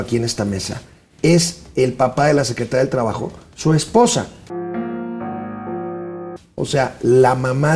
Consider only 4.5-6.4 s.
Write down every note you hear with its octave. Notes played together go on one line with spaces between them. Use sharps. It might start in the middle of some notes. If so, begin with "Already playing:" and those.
Already playing: G#2 F3
A#3
G#1
F3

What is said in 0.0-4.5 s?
aquí en esta mesa, es el papá de la secretaria del Trabajo, su esposa,